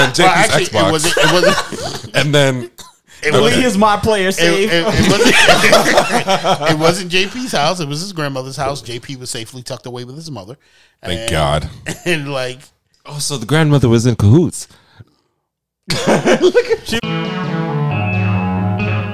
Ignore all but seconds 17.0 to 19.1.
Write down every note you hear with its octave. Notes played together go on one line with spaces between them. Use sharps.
E3 A3
F#3
D3
E3
D3
G#2 F#3
G#2
F#2
G#2
G#2 G#3
F#3
G#3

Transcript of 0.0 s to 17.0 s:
on JP's well, actually, Xbox, it wasn't. It wasn't. and then It Okay. Lee wasn't. is my player. It, it, it wasn't, it wasn't JP's house. It was his grandmother's house. JP was safely tucked away with his mother. Thank And- God. And like, oh, so the grandmother was in cahoots. she